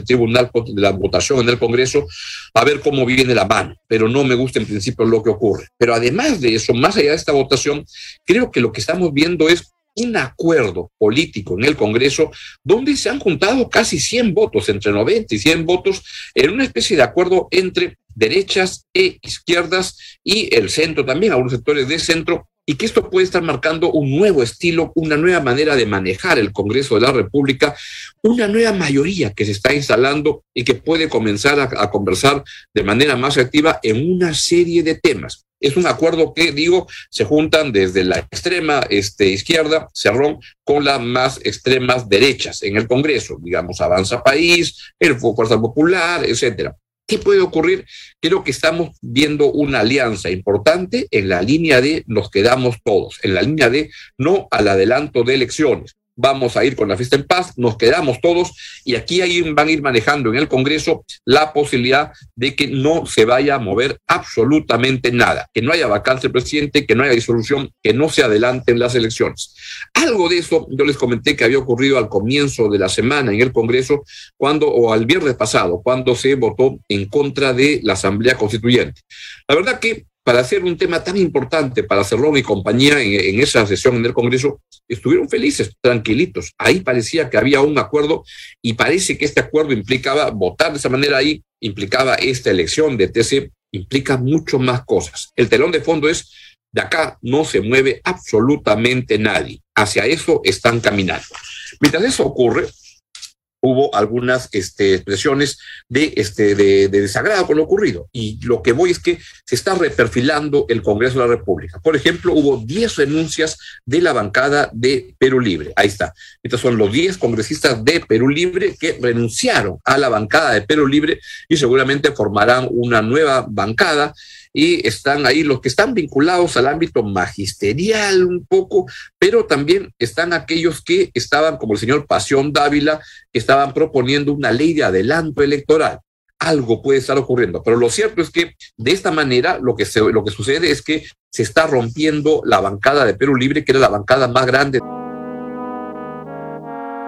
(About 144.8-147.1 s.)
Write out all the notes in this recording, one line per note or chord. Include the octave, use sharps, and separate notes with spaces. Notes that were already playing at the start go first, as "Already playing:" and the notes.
Already playing: D#2 D#3 G#3 B3
B3
A#3 C#4
A#3 C#4